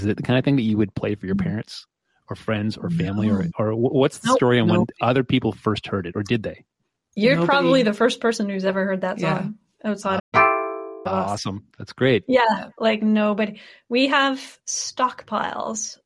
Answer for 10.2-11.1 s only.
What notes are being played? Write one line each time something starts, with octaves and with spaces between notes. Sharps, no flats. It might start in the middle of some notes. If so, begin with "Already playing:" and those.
E4 F4 G4 A4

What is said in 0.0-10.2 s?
it the kind of thing that you would play for your parents or friends or family, or or what's the Nope. story on when other people first heard it, or did they? You're Nobody- probably the first person who's ever heard that Yeah. song outside